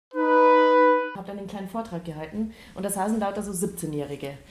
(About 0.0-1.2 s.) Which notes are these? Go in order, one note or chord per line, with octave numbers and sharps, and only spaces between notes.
D#4 B4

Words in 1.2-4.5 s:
habe dann einen kleinen Vortrag gehalten und da saßen lauter so 17-Jährige.